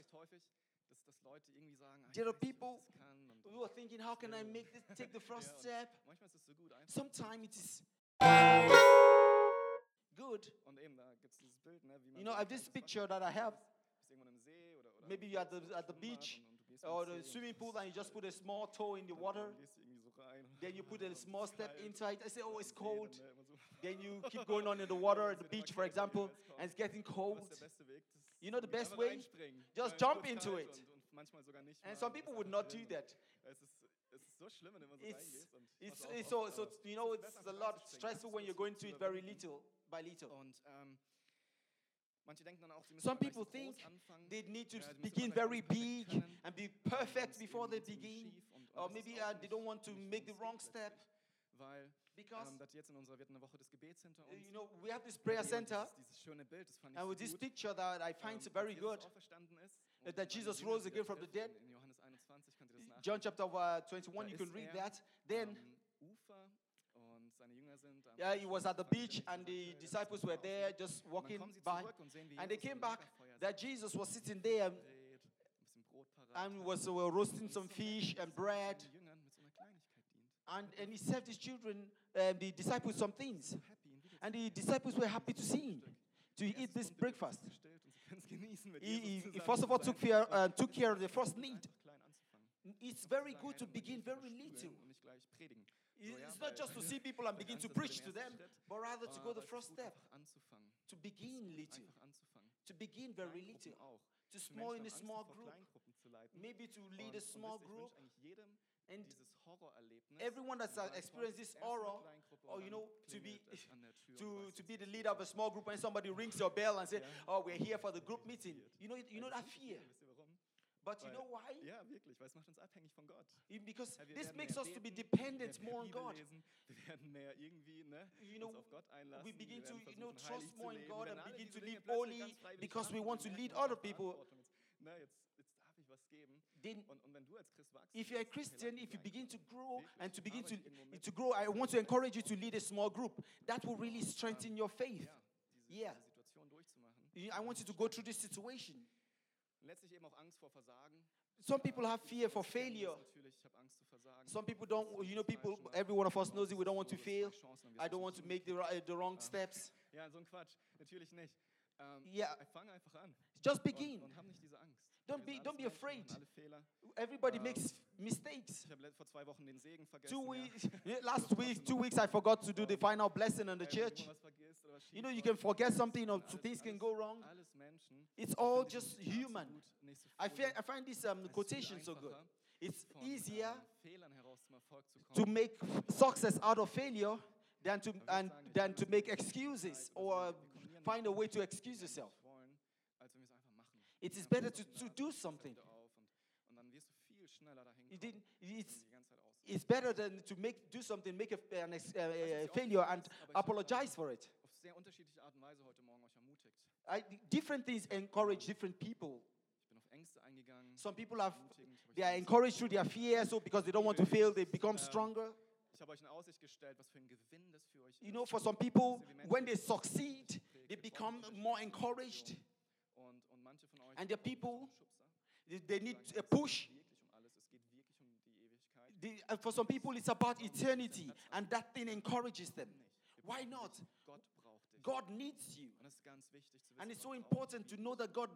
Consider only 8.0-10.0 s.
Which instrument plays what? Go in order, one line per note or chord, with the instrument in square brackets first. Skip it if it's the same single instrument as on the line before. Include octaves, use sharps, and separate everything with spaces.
[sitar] A2 E3 A#3 [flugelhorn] G5
[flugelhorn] G#4 [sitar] A#4 B4 C#5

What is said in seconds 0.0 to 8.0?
recht häufig, dass, dass Leute irgendwie sagen, ah, There are weiß nicht, ob people ich das kann. Und, who are thinking, how can I make this, take the first step? Manchmal ist es so gut. Sometimes it is